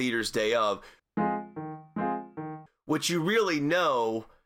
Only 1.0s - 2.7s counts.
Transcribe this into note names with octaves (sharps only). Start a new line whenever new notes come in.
G#3 C4 F4 G#4
D#3
G#3 C4 F4 G#4
D#3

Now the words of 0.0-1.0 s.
theaters day of